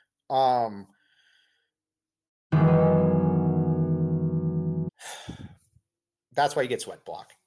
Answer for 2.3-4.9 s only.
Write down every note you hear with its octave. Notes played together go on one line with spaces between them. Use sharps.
F#2 D#3 E3 G#3 B3